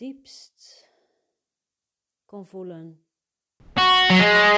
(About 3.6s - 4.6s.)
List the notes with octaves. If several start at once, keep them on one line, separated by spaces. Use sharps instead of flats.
F#4
F#3
G#3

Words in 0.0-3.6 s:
diepst kon voelen